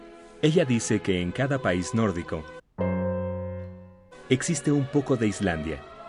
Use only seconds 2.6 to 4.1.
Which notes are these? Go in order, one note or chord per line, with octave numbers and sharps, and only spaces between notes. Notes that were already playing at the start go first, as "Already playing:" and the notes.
F#2 C5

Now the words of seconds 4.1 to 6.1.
existe un poco de Islandia